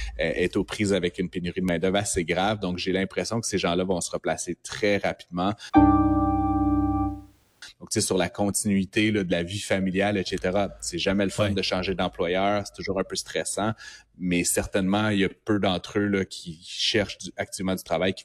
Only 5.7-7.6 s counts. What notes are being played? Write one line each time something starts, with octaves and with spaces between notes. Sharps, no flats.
C2 G2 D4 D#4 G5 D6